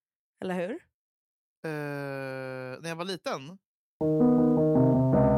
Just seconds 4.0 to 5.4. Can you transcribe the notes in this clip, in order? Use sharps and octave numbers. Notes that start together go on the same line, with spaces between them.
D#3
B3
D#3
D#3
C3
C3
C#2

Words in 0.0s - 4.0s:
Eller hur? Eh, när jag var liten?